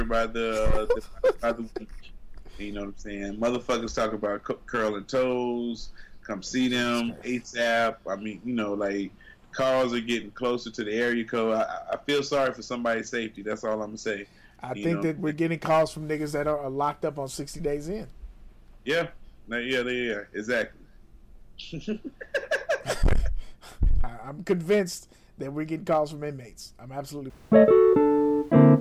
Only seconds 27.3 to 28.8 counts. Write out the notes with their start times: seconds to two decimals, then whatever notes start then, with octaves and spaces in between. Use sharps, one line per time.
27.52 A3 A4 C#5 D#5
27.68 F#4 A4
27.96 D4 A4
28.52 D3 A#3 C4 E4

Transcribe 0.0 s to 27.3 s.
by the, uh, the by the week. You know what I'm saying? Motherfuckers talk about cu- curling toes. Come see them ASAP. I mean, you know, like cars are getting closer to the area code. I, I feel sorry for somebody's safety. That's all I'm gonna say. I You think know? that we're getting calls from niggas that are, are locked up on 60 days in. Yeah, no, yeah, they- yeah, exactly. I, I'm convinced that we're getting calls from inmates. I'm absolutely